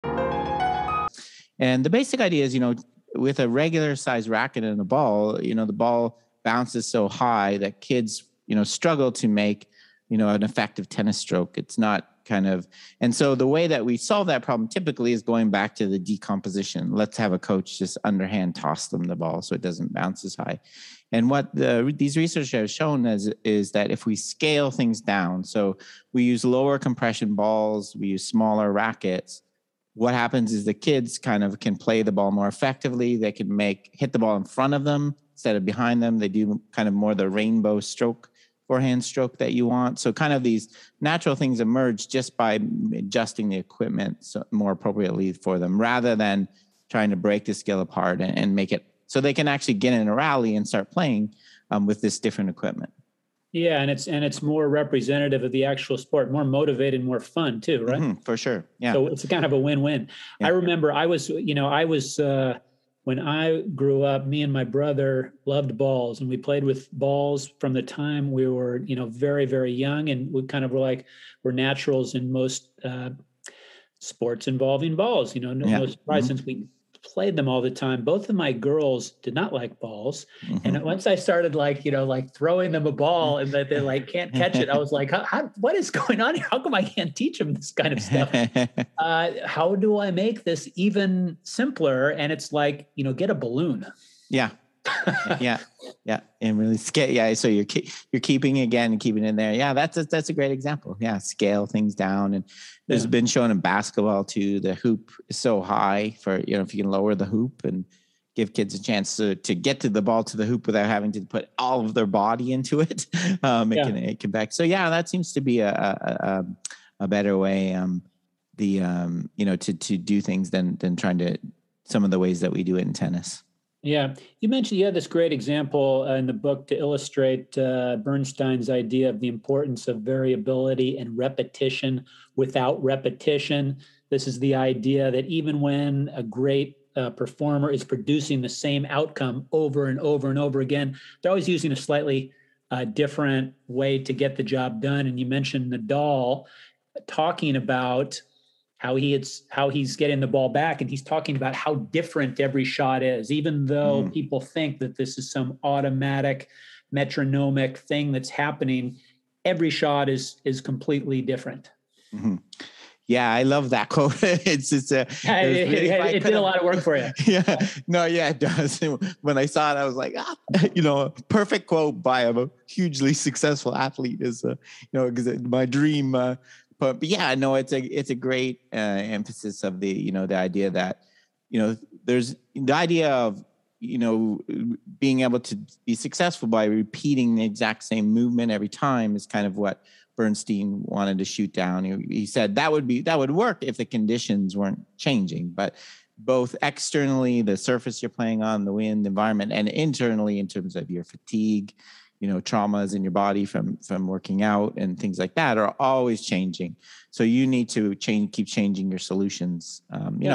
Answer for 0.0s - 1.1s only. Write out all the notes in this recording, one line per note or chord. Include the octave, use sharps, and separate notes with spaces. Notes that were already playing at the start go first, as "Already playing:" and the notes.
D#2 C#3 F3 A#3 A#4
C5
G#5
G#5
F#5
G#5
D#6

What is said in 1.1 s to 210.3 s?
And the basic idea is, you know, with a regular size racket and a ball, you know, the ball bounces so high that kids you know struggle to make you know an effective tennis stroke it's not kind of and so the way that we solve that problem typically is going back to the decomposition let's have a coach just underhand toss them the ball so it doesn't bounce as high and what the, these research have shown is, is that if we scale things down so we use lower compression balls we use smaller rackets what happens is the kids kind of can play the ball more effectively they can make hit the ball in front of them instead of behind them they do kind of more the rainbow stroke forehand stroke that you want. So kind of these natural things emerge just by adjusting the equipment more appropriately for them rather than trying to break the skill apart and, and make it so they can actually get in a rally and start playing um, with this different equipment. Yeah, and it's and it's more representative of the actual sport, more motivated, more fun too, right? Mm-hmm, for sure. Yeah. So it's kind of a win-win. Yeah. I remember I was, you know, I was uh, when I grew up, me and my brother loved balls, and we played with balls from the time we were, you know, very, very young, and we kind of were like we're naturals in most uh, sports involving balls. You know, no, yeah. no surprise mm-hmm. since we played them all the time. Both of my girls did not like balls, mm-hmm. and once I started like you know like throwing them a ball and that they like can't catch it, I was like, how, how, what is going on here? How come I can't teach them this kind of stuff? uh, how do I make this even simpler? And it's like you know, get a balloon. Yeah. yeah, yeah, and really scale. Yeah, so you're you're keeping again and keeping in there. Yeah, that's a, that's a great example. Yeah, scale things down, and there's yeah. been shown in basketball too. The hoop is so high for you know if you can lower the hoop and give kids a chance to to get to the ball to the hoop without having to put all of their body into it. Um, it yeah. can it can back. So yeah, that seems to be a a, a, a better way. Um, the um, you know to to do things than than trying to some of the ways that we do it in tennis. Yeah, you mentioned you had this great example uh, in the book to illustrate uh, Bernstein's idea of the importance of variability and repetition without repetition. This is the idea that even when a great uh, performer is producing the same outcome over and over and over again, they're always using a slightly uh, different way to get the job done. And you mentioned Nadal talking about how he it's how he's getting the ball back and he's talking about how different every shot is even though mm. people think that this is some automatic metronomic thing that's happening every shot is is completely different mm-hmm. Yeah, I love that quote. it's just a, it, really, it, it did a lot of work for you. yeah, no, yeah, it does. When I saw it, I was like, ah, you know, perfect quote by a hugely successful athlete is, uh, you know, because my dream uh, but, but yeah, no, it's a it's a great uh, emphasis of the you know the idea that you know there's the idea of you know being able to be successful by repeating the exact same movement every time is kind of what Bernstein wanted to shoot down. He, he said that would be that would work if the conditions weren't changing, but both externally, the surface you're playing on, the wind, the environment, and internally in terms of your fatigue, you know traumas in your body from from working out and things like that are always changing so you need to change keep changing your solutions um, you yeah.